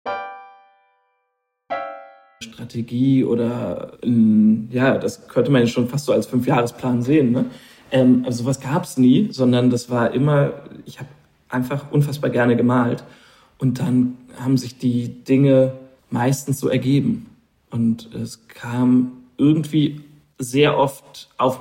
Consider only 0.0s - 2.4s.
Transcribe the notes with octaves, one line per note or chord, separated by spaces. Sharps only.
B4 D5 G5 B5 F6
C#5 E5 F5 G5